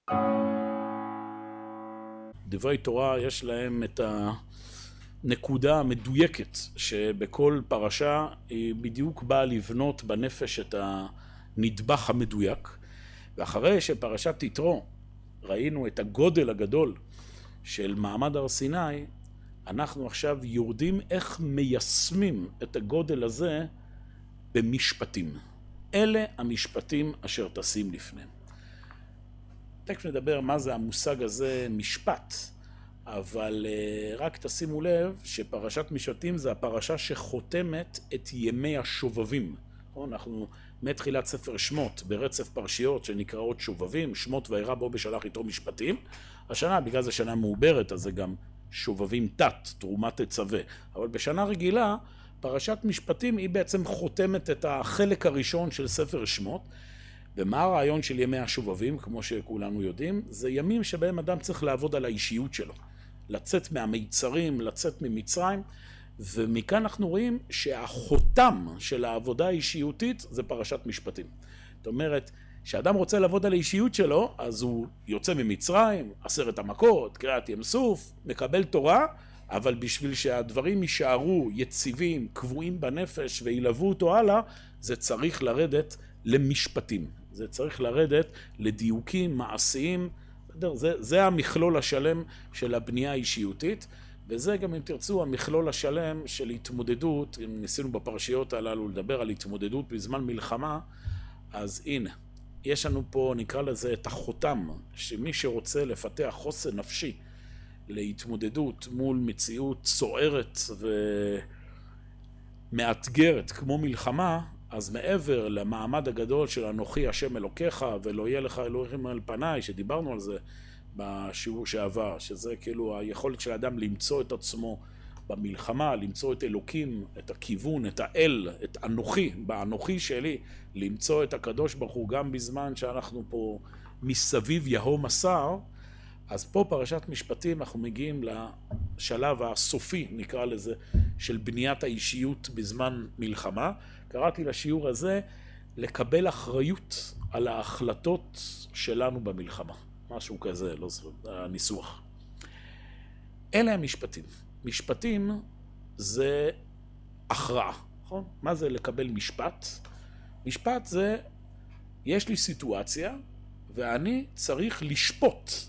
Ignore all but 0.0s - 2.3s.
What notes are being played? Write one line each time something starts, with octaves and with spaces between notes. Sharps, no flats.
A2 C#4 F#5 D#6